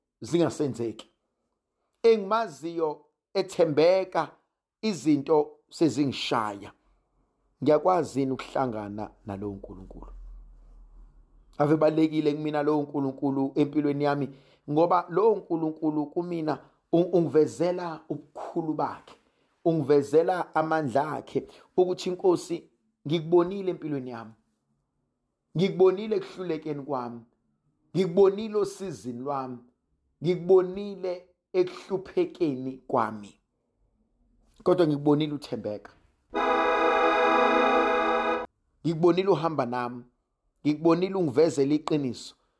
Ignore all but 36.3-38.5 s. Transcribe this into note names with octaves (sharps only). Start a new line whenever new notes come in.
A#3 C4 E4 G#4 B4 D#6